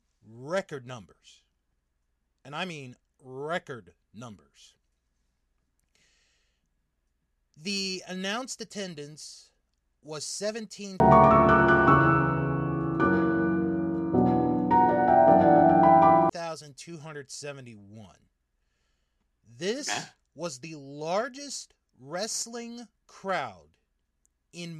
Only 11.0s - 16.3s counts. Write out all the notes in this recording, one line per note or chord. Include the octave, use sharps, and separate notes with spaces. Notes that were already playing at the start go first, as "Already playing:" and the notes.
Already playing: D2 C#3 F#3 A#3 E5 F#5 G5 A#5
A#5 C#6
D6
C#6 E6
D6 F#6
D6 F#6
E2 C#3 E3 C#6 E6
F#2 E3 A#3 C#4 D6 F#6
E2 B2 F#3 B3 D4
F#5 A#5
D5 F#5
E5 G5
F#2 E3 A#3 D4 D5 F#5
D5 F#5
E5 G5
E5 G5
G5 B5
B5 D6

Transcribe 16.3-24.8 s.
thousand two hundred seventy-one. This Okay. was the largest wrestling crowd in